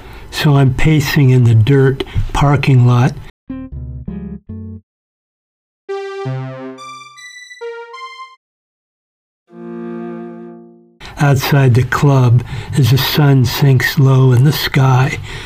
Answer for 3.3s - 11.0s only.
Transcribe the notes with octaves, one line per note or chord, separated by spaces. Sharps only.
D#1 C4
C#2 B2
C#2 F3 G3 G#3
F#2 A3
G4
C3
D6
B6
A#4
C6
F3 A#3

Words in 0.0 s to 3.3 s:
So I'm pacing in the dirt parking lot